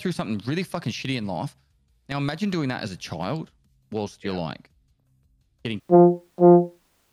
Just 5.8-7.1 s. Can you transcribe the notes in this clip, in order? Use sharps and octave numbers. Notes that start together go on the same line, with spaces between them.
F3
F3